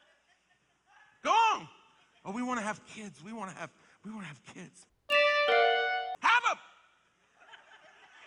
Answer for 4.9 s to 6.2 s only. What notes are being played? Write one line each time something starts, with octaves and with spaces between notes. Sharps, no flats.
D5 B6 E7 F7
A#4 D5 F5 F#5